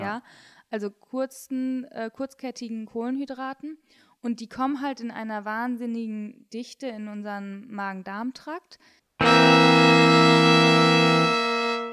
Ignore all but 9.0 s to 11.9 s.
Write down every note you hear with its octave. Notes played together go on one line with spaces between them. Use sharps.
E3 A#3 C4 E5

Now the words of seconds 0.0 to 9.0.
ja. ja. Also kurzen, äh, kurzkettigen Kohlenhydraten. Und die kommen halt in einer wahnsinnigen Dichte in unseren Magen-Darm-Trakt,